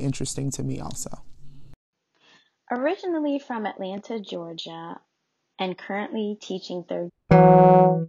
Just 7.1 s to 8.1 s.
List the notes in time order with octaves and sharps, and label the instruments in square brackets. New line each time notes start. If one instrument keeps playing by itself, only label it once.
[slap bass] E3 [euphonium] F#3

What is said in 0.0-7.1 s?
interesting to me also. Originally from Atlanta, Georgia, and currently teaching third